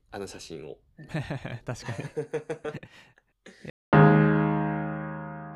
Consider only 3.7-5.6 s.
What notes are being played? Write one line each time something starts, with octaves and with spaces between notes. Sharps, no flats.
D#2 G#3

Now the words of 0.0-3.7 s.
あの写真を。確かに。